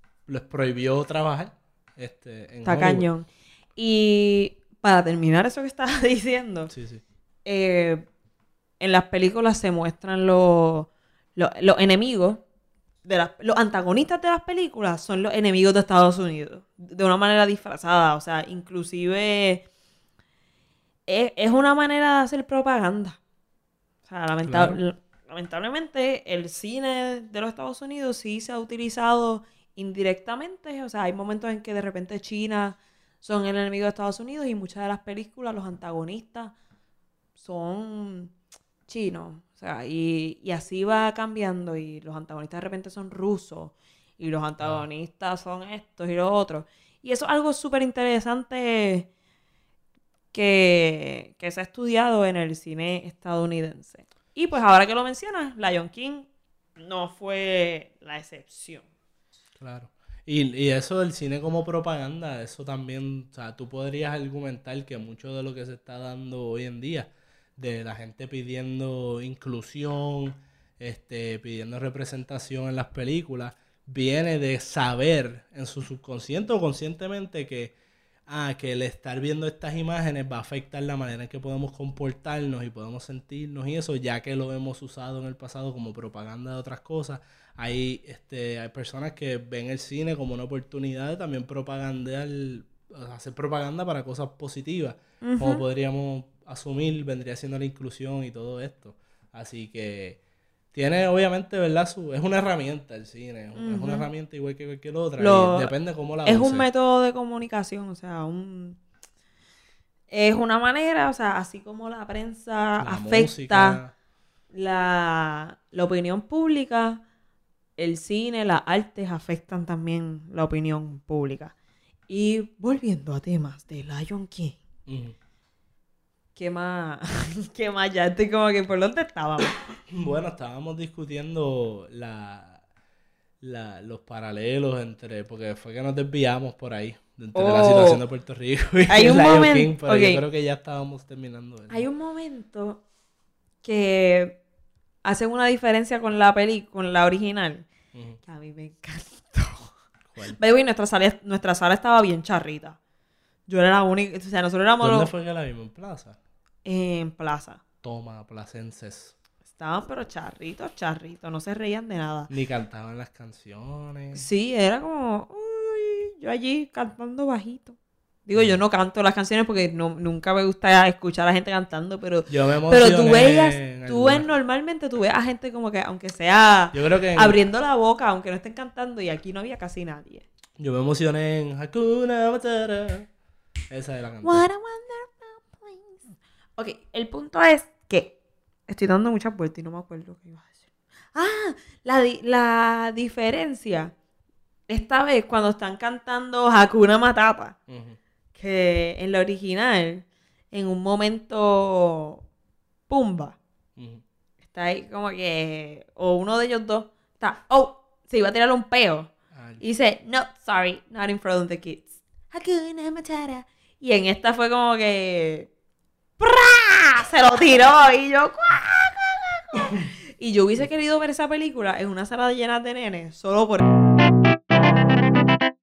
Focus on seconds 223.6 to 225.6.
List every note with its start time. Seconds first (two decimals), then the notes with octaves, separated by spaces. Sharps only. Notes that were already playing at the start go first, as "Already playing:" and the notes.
Already playing: B1 B2
223.98 D4 F4
224.25 E4 G4
224.50 C2 C3 E3 E4 G4
224.63 D4 F4
224.76 C4
224.90 C4
224.97 B3
225.02 C4
225.15 B3 D4
225.28 C4 E4
225.41 C4 E4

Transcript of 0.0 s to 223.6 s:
les prohibió trabajar. Este, en Está Hollywood. cañón. Y para terminar eso que estaba diciendo, Sí, sí. eh, en las películas se muestran los, los, los enemigos de las- los antagonistas de las películas son los enemigos de Estados Unidos. De una manera disfrazada. O sea, inclusive es, es una manera de hacer propaganda. O sea, lamenta- Claro. lamentablemente el cine de los Estados Unidos sí se ha utilizado indirectamente. O sea, hay momentos en que de repente China son el enemigo de Estados Unidos y muchas de las películas, los antagonistas son chinos. O sea, y, y así va cambiando y los antagonistas de repente son rusos y los antagonistas son estos y los otros. Y eso es algo súper interesante que, que se ha estudiado en el cine estadounidense. Y pues ahora que lo mencionas, Lion King no fue la excepción. Claro. Y, y eso del cine como propaganda, eso también, o sea, tú podrías argumentar que mucho de lo que se está dando hoy en día, de la gente pidiendo inclusión, este, pidiendo representación en las películas, viene de saber en su subconsciente o conscientemente que, ah, que el estar viendo estas imágenes va a afectar la manera en que podemos comportarnos y podemos sentirnos y eso, ya que lo hemos usado en el pasado como propaganda de otras cosas. Hay, este, hay personas que ven el cine como una oportunidad de también propagandear, hacer propaganda para cosas positivas, como podríamos asumir vendría siendo la inclusión y todo esto. Así que tiene obviamente, ¿verdad? Su, es una herramienta el cine, es un- es una herramienta igual que cualquier otra, y Lo- depende cómo la es un método de comunicación, o sea, un es una manera, o sea, así como la prensa La afecta música, la, la opinión pública, el cine, las artes afectan también la opinión pública. Y volviendo a temas de Lion King. ¿qué más? ¿Qué más? Ya estoy como que por dónde estábamos. Bueno, estábamos discutiendo la, la- los paralelos entre, porque fue que nos desviamos por ahí, entre la Oh. situación de Puerto Rico y Hay un Lion King, pero yo creo que ya estábamos terminando. eso. Hay un momento que hacen una diferencia con la peli, con la original, que a mí me encantó. ¿Cuál? By the way, nuestra sala, nuestra sala estaba bien charrita. Yo era la única, o sea, nosotros éramos ¿Dónde los- fue que la vimos? ¿En Plaza? en plaza. Toma, placenses. Estaban pero charritos, charritos, no se reían de nada. Ni cantaban las canciones. Sí, era como, uy, yo allí cantando bajito. Digo, yo no canto las canciones porque no, nunca me gusta escuchar a la gente cantando, pero, Yo me pero tú veías, tú ves normalmente, tú ves a gente como que, aunque sea Yo creo que en- abriendo la boca, aunque no estén cantando, y aquí no había casi nadie. yo me emocioné en Hakuna Matata. Esa es la canción. What a wonderful place. Ok, el punto es que estoy dando muchas vueltas y no me acuerdo qué iba a decir. Ah, la, di- la diferencia. Esta vez cuando están cantando Hakuna Matata, Ujú. Que en la original, en un momento, Pumba, está ahí como que, o uno de ellos dos, está, oh, se iba a tirar un peo. Ay, Y dice, no, sorry, not in front of the kids. Hakuna Matata. Y en esta fue como que. ¡Pra! Se lo tiró y yo. Y yo hubiese querido ver esa película en una sala llena de nenes solo por